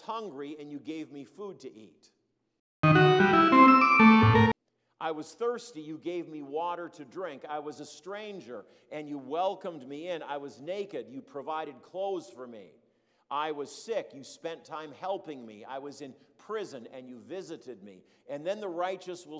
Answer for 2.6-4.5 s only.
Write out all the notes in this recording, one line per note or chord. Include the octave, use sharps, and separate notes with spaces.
D#3
F#4
G3
E4
C4
E6
D6
A3
A2
A#4